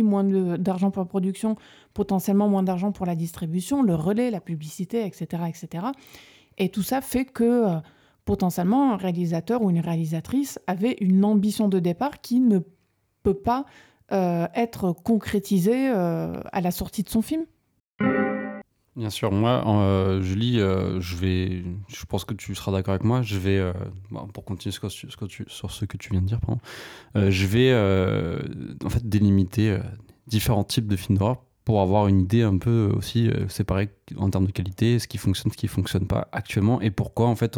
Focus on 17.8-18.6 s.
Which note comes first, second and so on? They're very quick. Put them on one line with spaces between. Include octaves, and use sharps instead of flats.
G#3 C4 G4 D4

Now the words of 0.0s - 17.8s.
moins d'argent pour la production, potentiellement moins d'argent pour la distribution, le relais, la publicité, etc., etc. Et tout ça fait que euh, potentiellement un réalisateur ou une réalisatrice avait une ambition de départ qui ne peut pas être concrétisée à la sortie de son film.